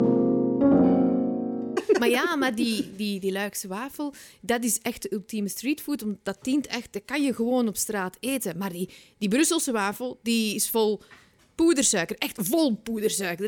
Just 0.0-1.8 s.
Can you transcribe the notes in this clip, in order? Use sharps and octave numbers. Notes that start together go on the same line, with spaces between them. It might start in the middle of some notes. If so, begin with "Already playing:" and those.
Already playing: C3 F3 G#3 A#3 C4 D#4
C#4
F#3 A#3 C4 D#4 A#4 D#5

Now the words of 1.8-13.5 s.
maar ja, maar die, die, die Luikse wafel, dat is echt de ultieme streetfood. Dat dient echt, dat kan je gewoon op straat eten. Maar die, die Brusselse wafel, die is vol poedersuiker. Echt vol poedersuiker.